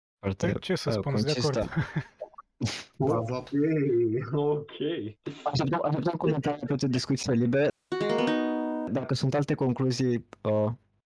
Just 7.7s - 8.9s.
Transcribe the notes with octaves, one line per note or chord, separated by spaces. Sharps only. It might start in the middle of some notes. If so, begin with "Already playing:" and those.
F#4
G#3
A#3
B3
D#4